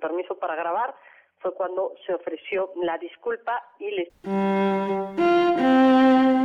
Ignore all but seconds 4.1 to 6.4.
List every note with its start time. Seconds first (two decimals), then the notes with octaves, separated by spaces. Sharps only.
4.28 G3
5.19 F4
5.59 C4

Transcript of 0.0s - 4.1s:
permiso para grabar, fue cuando se ofreció la disculpa y les